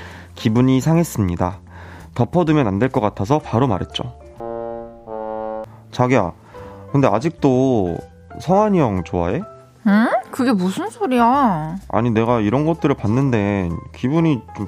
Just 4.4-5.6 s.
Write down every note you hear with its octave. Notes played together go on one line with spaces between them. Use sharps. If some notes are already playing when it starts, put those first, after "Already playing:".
Already playing: A#2
A2